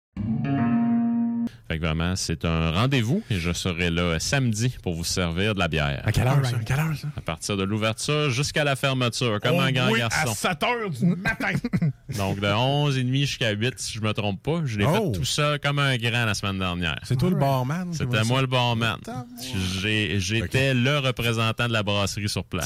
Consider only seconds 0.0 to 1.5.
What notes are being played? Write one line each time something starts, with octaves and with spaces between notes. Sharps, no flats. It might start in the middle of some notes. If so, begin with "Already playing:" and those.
G#2
D3
C#3
A#2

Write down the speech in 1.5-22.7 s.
Fait que vraiment, c'est un rendez-vous et je serai là samedi pour vous servir de la bière. À quelle heure, ça? À quelle heure, ça? À partir de l'ouverture jusqu'à la fermeture, comme un grand oui, garçon. à 7 heures du matin. Donc de 11h30 jusqu'à 8, si je me trompe pas. Je l'ai Oh. fait tout ça comme un grand la semaine dernière. C'est toi le barman? C'était moi le barman. J'étais le représentant de la brasserie sur place.